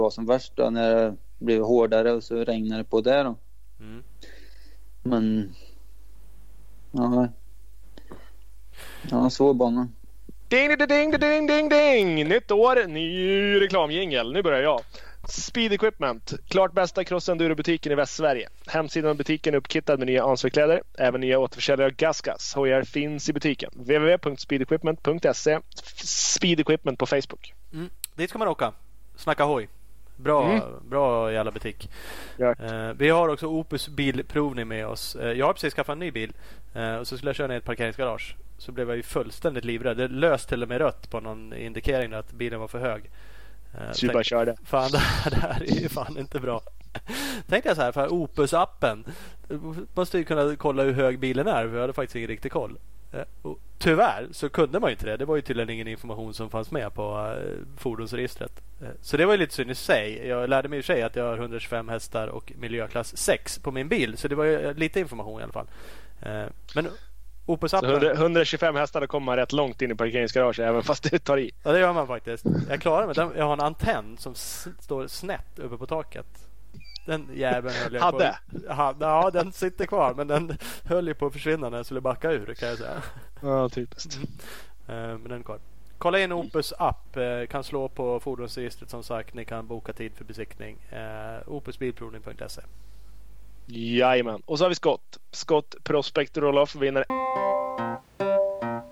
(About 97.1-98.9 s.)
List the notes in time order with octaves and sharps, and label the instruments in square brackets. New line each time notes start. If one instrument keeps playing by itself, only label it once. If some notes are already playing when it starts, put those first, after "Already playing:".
Already playing: [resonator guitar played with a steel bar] C4
G3
A#2
G3
A#2